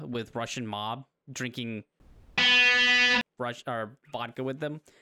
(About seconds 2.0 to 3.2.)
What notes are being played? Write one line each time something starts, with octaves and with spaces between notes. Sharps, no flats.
B3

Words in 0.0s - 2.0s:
with Russian mob drinking